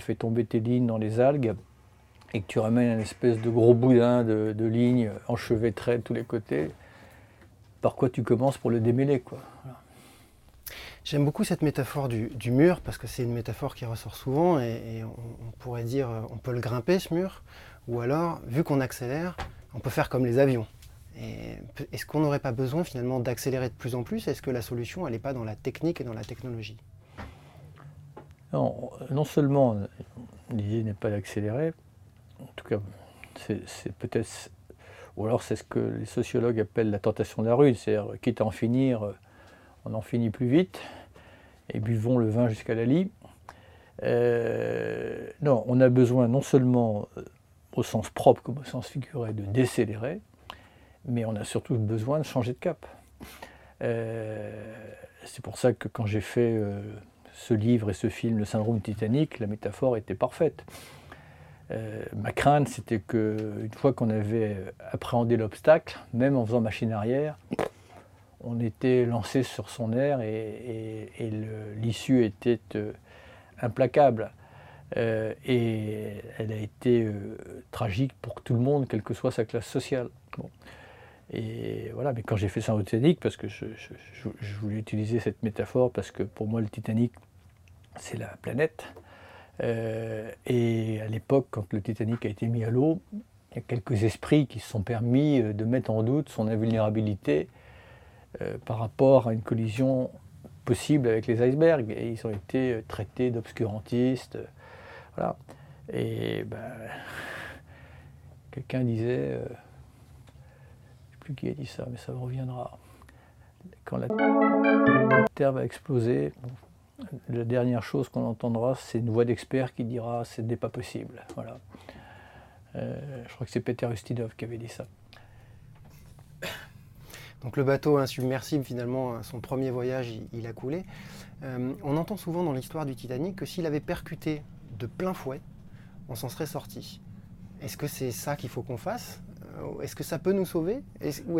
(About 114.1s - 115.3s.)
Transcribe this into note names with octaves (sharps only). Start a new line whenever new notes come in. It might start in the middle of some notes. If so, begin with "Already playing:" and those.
Already playing: A3
C#4 F#5
E5
A3
G5
C3 D5
C5